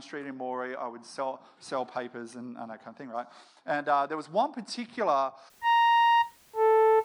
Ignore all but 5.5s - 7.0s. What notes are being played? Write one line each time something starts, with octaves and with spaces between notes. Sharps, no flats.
A#5
A4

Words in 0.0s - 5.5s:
street in Moree. I would sell, sell papers and, and that kind of thing, right? And uh, there was one particular